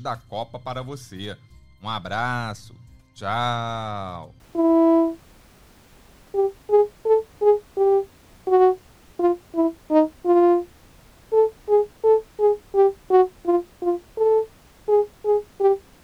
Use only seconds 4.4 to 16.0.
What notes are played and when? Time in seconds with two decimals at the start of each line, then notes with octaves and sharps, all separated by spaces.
4.56 E4
6.34 G4
6.70 G#4
7.06 A4
7.42 G#4
7.77 G4
8.47 F#4
9.19 F4
9.55 E4
9.91 D#4
10.26 F4
11.33 A4
11.69 G#4
12.04 A4
12.40 G#4
12.75 G4
13.11 F#4
13.46 F4
13.82 F4
14.17 A4
14.89 G#4
15.25 G#4
15.60 G4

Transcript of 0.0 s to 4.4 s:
da Copa para você. Um abraço. Tchau.